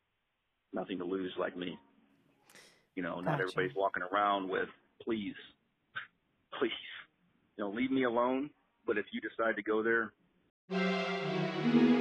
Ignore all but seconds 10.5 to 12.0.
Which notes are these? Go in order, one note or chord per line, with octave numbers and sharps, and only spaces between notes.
F#3 G4 C5 E5 F5
D#3 E4 F#4
A#3 B3 G#4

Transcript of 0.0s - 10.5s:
nothing to lose like me. You know, gotcha. not everybody's walking around with please, please, you know, leave me alone. But if you decide to go there,